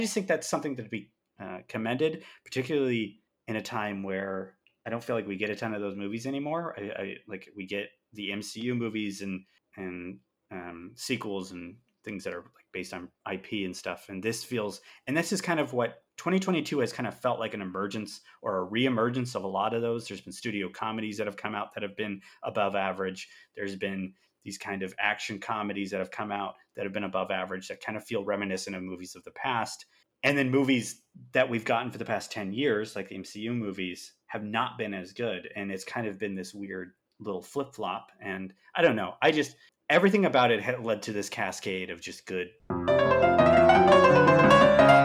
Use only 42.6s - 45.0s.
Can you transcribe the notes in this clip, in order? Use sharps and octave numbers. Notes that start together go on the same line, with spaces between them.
F2
C3 D5
C#5
F1
C5
F3 F5
E2 D#5
E5
F5
F3 E5
F#5
F#2 G5
D5
F#2 C#5
C5
D3
B4
E3 C5
C#2 C5
C#5
C#2 D5
C#3 D#5
F5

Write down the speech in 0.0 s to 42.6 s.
just think that's something to be uh, commended, particularly in a time where I don't feel like we get a ton of those movies anymore. I, I like we get the MCU movies and and um, sequels and things that are like based on IP and stuff. And this feels, and this is kind of what 2022 has kind of felt like an emergence or a reemergence of a lot of those. There's been studio comedies that have come out that have been above average. There's been these kind of action comedies that have come out that have been above average that kind of feel reminiscent of movies of the past. And then movies that we've gotten for the past 10 years, like the MCU movies, have not been as good. And it's kind of been this weird little flip flop. And I don't know. I just, everything about it led to this cascade of just good